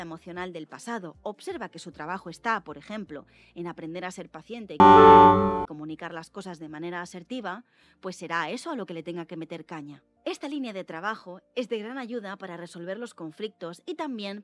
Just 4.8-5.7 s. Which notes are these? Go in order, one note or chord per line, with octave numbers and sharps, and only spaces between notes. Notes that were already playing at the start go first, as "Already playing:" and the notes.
Already playing: G2 F#3
A4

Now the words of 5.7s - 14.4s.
comunicar las cosas de manera asertiva, pues será eso a lo que le tenga que meter caña. Esta línea de trabajo es de gran ayuda para resolver los conflictos y también